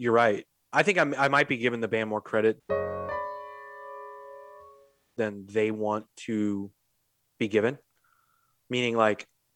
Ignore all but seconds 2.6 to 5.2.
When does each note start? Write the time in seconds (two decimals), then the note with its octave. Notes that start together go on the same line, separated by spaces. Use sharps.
2.69 F#1 G#4 C#5 D#5 C#6
3.09 D5 B5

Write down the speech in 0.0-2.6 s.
you're right. I think I'm, I might be giving the band more credit